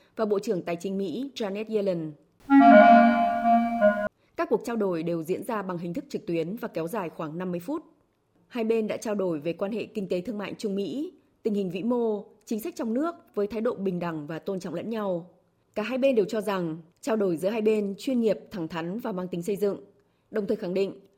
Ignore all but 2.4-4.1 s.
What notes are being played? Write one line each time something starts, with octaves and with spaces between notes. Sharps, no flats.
C#4
A#3
G#3
A#3
A#3
G#3